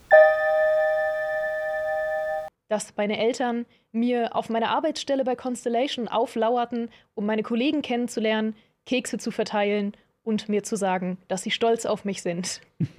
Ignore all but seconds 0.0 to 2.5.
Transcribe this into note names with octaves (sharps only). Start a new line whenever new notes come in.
D#5 G5 A6